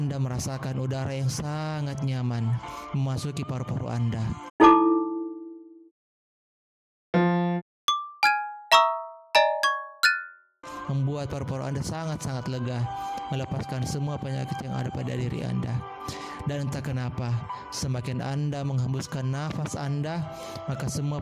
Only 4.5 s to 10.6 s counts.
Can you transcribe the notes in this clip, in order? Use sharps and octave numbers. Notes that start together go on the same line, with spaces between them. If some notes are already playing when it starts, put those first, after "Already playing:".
D#4 E4 A4 C5 A5 D6
F3
D6
G#5 F6 G#6 D#7
E5 A#5 C#6 D#6 E6
D5 D#5 G#5 A#5
C#6 G#6
F6 F#6 A6 D#7